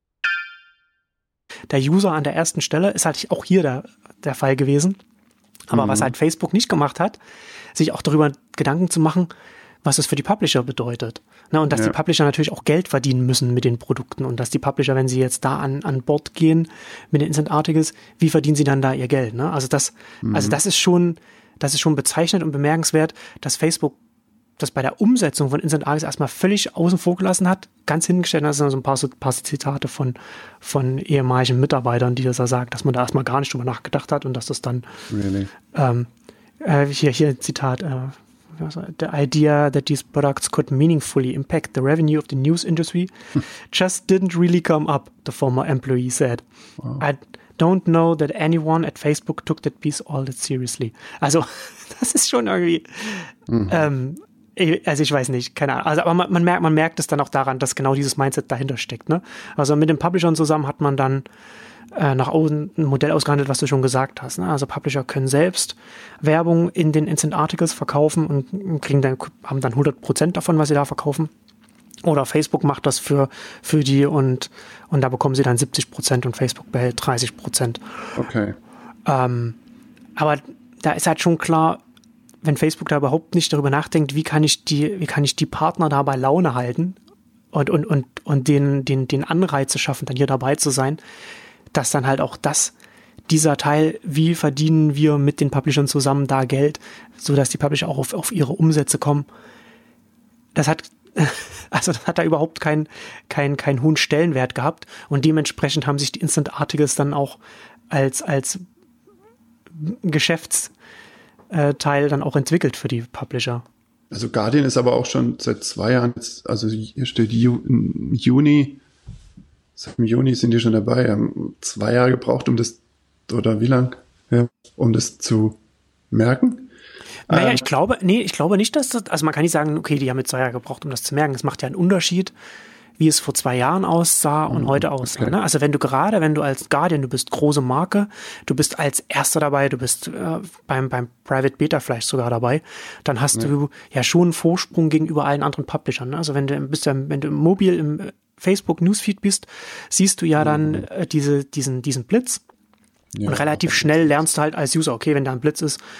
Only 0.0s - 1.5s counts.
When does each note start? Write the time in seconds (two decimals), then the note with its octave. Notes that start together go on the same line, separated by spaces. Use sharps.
0.24 F6 G6 A6 D7 D#7